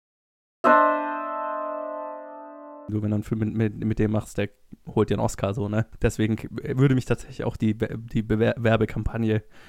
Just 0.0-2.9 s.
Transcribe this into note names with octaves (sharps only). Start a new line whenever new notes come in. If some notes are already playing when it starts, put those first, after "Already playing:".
D4 C5 D#5 E5